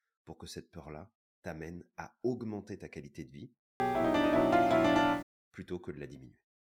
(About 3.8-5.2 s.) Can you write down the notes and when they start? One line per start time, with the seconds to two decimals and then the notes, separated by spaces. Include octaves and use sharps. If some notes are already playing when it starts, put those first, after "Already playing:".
Already playing: B2 F#3 G4 G#4
3.95 B2 F#3 E4
4.04 D#4
4.14 D4
4.24 D#4
4.33 B2 F#3 E4
4.52 F4
4.71 B2 F#3 E4
4.84 D4
4.96 D4